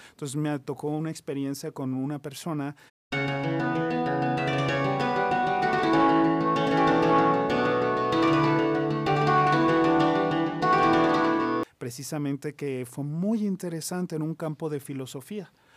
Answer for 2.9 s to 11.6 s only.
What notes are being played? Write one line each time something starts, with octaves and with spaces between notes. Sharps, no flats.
C#3 F#5
C#3
E3
B3
E3
B3
C#3
B3
C#3 E5
D5
C#3
D5
C#3 C#5
G3
B3 B4
G3
B3 F#4
G3
A3 F#4
F#4
A3 E4
E3 C#4
E3
E3
A3
A3 C#4
E3 C#4
G4
B2 D4
A3 C#4
F#3
A3
B2 D4
F#3
A3
B2
A3 E4
D5
D3
B4
A3 A4
D3
D3
A3
D3 G4
A3 G4
F#4
G3
F#4
B3 E4
E3 F#4
G3 D4
E3 D4
G3
E3
E3
A3 F#4
G4
B2 E4
B2 D4
D4
A3 E4
A3
B2